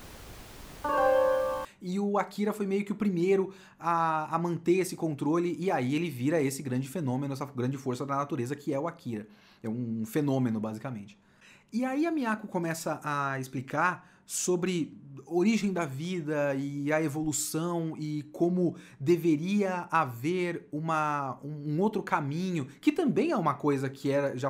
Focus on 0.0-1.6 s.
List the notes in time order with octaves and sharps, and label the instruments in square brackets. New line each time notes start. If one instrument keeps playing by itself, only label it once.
[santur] D4
C#5
C5
G5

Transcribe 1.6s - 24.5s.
E o Akira foi meio que o primeiro a, a manter esse controle, e aí ele vira esse grande fenômeno, essa grande força da natureza que é o Akira. É um fenômeno, basicamente. E aí a Miyako começa a explicar sobre origem da vida e a evolução e como deveria haver uma, um outro caminho, que também é uma coisa que era, já